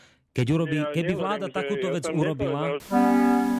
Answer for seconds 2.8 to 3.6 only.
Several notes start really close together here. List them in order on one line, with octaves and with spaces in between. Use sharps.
G3 B3 C#4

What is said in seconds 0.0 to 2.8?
Keď urobí, ja keby vláda takúto ja vec urobila...